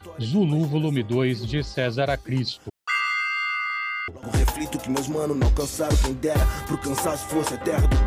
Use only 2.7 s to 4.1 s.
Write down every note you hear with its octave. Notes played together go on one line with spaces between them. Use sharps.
D6 D#6 F#6 G6 B6 C7